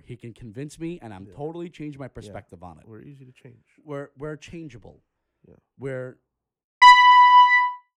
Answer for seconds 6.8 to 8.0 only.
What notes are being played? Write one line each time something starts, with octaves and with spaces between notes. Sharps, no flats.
B5